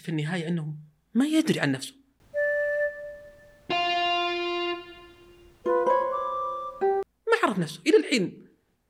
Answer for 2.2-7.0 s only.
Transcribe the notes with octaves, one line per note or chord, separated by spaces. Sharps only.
D5
F4 F5
F4 B4
C5 C#5 B5
D6
G4